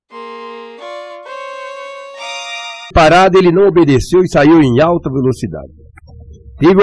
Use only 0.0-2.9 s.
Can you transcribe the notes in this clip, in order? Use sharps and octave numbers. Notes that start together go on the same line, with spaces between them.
A#3 G#4 C6
F4 D5 C#6
C5 C#5 C#6
F5 A#5 D6 D#6